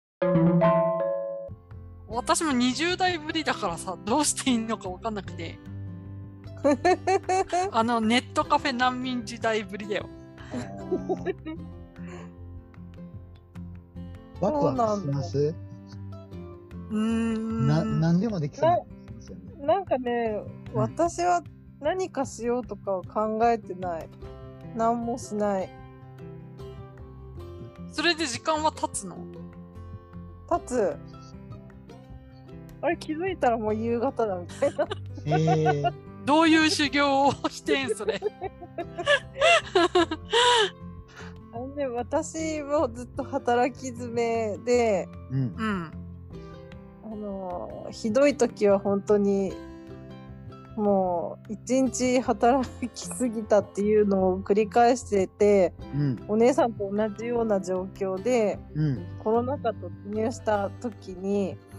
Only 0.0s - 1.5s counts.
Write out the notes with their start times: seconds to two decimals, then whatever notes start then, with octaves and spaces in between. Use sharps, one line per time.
0.22 F3 C#5
0.35 E3
0.47 F3
0.61 E5 A5 C6
1.00 C#5